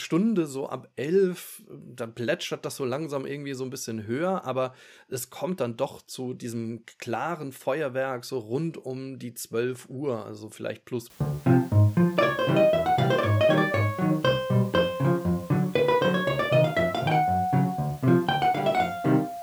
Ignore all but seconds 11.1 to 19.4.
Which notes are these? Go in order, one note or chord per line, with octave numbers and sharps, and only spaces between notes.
D2
C3 F3
G#2
F3
D5
C#2 C#5
C5
C#3 E3 G3
D#5
E2 E5
F#5
C3 E3 G3 F5
C5
D5
G#2 C#5
D#5
D#3 G3 C#5
D5
G#2 C#5
D#3 F#3
C2 C5
B2 G3
F2 C5
C#3 F3
F2
D3 F#3
D2 B4
B4
D3 F#3 C5
C#5
C#2 C#5
D5
C3 D#3 D#5
F5
F2 E5
F5
C3
D#3 G5
F#5
F#2
C#3 F#3
D2
C3 F3
D2 G5
F#5
D3 G3 F5
E5
F#5
F2 F5
C3 D#3 G3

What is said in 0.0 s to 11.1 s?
Stunde so ab elf, dann plätschert das so langsam irgendwie so ein bisschen höher, aber es kommt dann doch zu diesem klaren Feuerwerk so rund um die 12 Uhr, also vielleicht plus